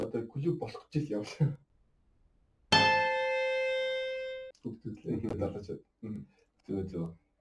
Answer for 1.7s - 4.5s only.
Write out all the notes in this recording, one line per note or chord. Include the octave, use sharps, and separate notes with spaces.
C5 A5